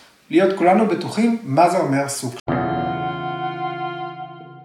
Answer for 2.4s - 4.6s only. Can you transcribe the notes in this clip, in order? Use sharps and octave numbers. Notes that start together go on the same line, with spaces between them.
B1 E2 C#3 E3 F4 F#5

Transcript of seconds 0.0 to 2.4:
להיות כולנו בטוחים מה זה אומר סוג